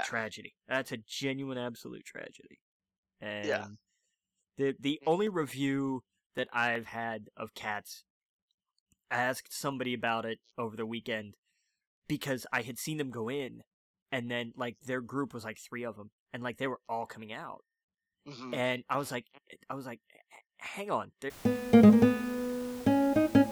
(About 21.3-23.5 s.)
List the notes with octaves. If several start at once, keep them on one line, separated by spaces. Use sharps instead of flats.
B3
A#3
G#3
A#3
B3
C#4
D#4
C#4